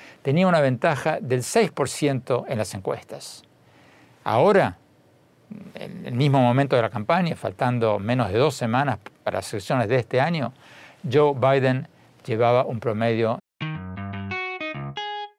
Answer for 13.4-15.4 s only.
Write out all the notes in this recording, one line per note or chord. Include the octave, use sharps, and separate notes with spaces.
D#3
F#2
G2
G2
F#4
D#4
C#2
G#4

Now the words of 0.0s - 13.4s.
tenía una ventaja del 6% en las encuestas. Ahora, en el mismo momento de la campaña, faltando menos de dos semanas para las elecciones de este año, Joe Biden llevaba un promedio